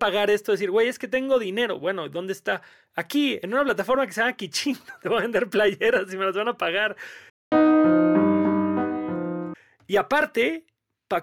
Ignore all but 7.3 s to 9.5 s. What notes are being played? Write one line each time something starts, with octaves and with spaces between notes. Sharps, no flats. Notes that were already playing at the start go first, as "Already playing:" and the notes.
B3 D#4
F3
G2
G2
B3
F3